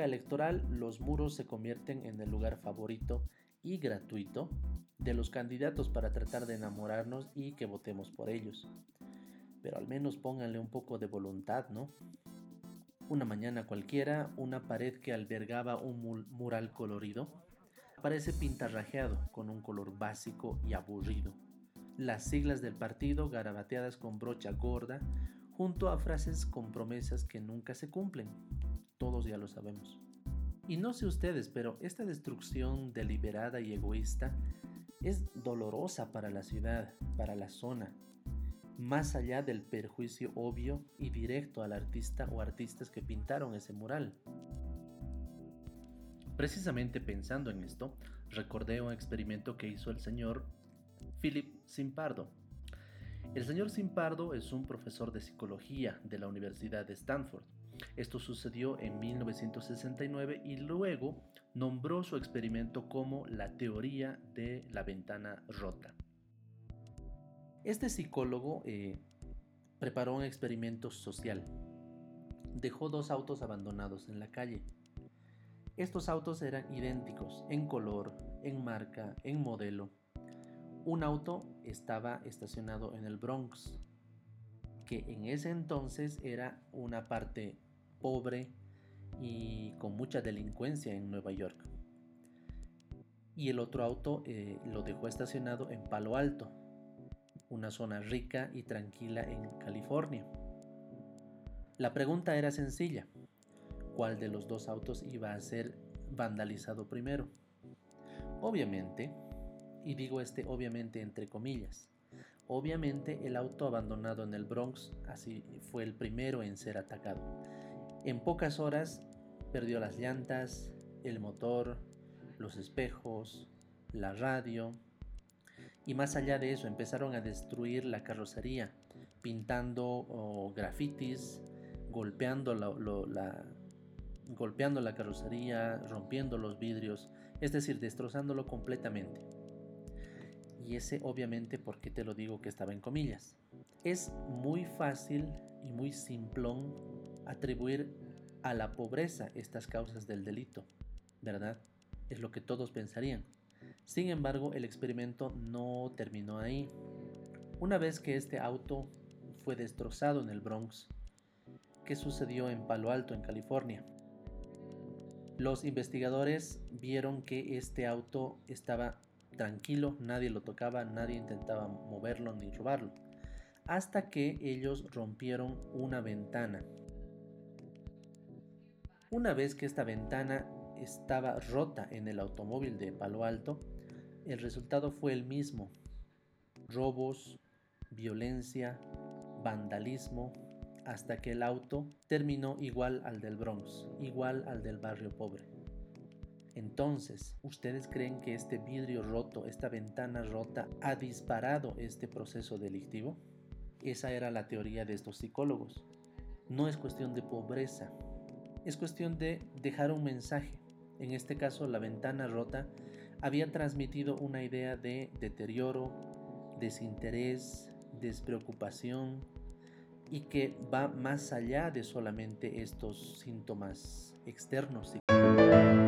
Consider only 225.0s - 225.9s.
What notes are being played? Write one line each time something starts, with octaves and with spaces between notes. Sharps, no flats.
A2 C#5
A3
E3 D5
A2 E5
A2